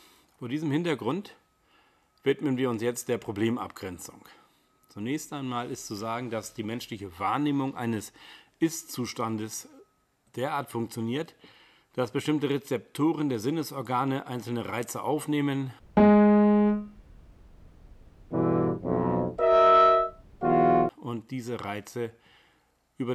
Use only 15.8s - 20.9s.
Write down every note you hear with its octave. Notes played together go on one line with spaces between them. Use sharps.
G#3
G2 B2 D3 E3
B1 F2
F#4 A#4 D#5 E5
B1 E2 F4 F#4 F5